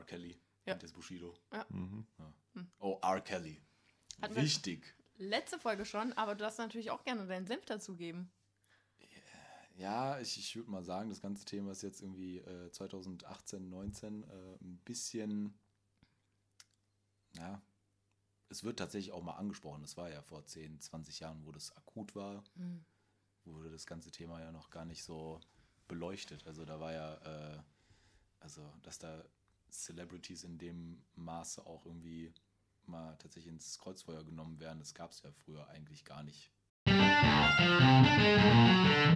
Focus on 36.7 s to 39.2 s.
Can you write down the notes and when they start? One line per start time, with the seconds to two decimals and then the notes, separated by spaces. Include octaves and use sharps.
36.87 G3
37.00 D4
37.23 D2
37.43 F5
37.59 F3
37.79 C3
38.04 D4
38.18 G#3
38.38 G#2
38.50 A#2
38.66 F#3
38.84 D3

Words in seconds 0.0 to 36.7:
Kelly Ja. des Bushido. Ja. Ja. Oh, R. Kelly. Hatten Wichtig. Letzte Folge schon, aber du darfst natürlich auch gerne deinen Senf dazugeben. Ja, ich, ich würde mal sagen, das ganze Thema ist jetzt irgendwie äh, 2018, 19 äh, ein bisschen, ja, es wird tatsächlich auch mal angesprochen. Das war ja vor 10, 20 Jahren, wo das akut war, wurde das ganze Thema ja noch gar nicht so beleuchtet. Also da war ja, äh, also dass da Celebrities in dem Maße auch irgendwie mal tatsächlich ins Kreuzfeuer genommen werden, das gab es ja früher eigentlich gar nicht